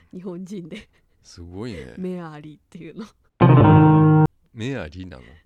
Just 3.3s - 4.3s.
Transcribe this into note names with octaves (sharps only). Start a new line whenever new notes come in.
C3 F3
D#3
D3
G#2 D#3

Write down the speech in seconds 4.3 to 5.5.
メアリなの、